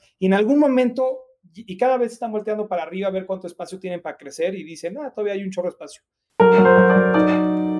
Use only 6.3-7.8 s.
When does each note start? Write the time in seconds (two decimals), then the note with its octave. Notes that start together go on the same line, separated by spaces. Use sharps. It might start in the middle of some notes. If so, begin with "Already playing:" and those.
6.40 F#3 A#4
6.58 F#3
6.65 C5
6.77 F#3
6.90 D5
6.96 F#3
7.14 D#4 D5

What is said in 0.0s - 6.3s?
y en algún momento y cada vez están volteando para arriba a ver cuánto espacio tienen para crecer y dicen, ah, todavía hay un chorro de espacio.